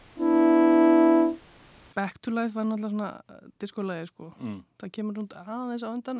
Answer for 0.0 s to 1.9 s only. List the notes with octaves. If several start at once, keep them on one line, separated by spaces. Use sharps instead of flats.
B3 D4 E4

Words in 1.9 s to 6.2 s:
Back to Life var náttúrulega svona diskolagi sko, Mm, það kemur út aðeins á undan